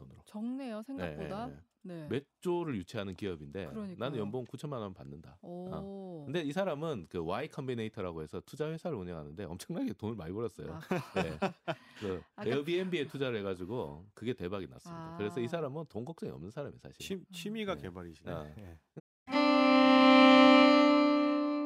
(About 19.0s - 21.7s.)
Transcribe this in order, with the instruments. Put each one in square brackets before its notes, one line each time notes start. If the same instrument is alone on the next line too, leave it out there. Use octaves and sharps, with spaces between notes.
[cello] C4 [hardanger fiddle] D4